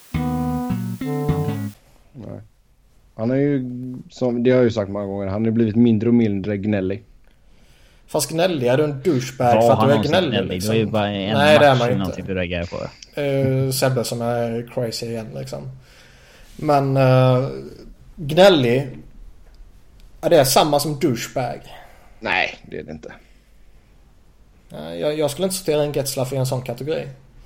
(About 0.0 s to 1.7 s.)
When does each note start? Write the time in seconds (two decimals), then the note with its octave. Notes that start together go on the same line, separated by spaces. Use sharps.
0.14 D#2 D#3 B3
0.70 A#2 F#3
1.01 D3 C4
1.28 F#2 D#3 C4
1.47 G#2 G#3 C#4